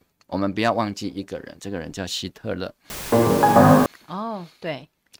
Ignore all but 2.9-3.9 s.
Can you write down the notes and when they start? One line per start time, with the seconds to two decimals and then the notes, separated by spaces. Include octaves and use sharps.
3.12 A#2
3.26 F#1
3.43 G#5
3.56 G#1
3.68 C4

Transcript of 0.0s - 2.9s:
我们不要忘记一个人，这个人叫希特勒。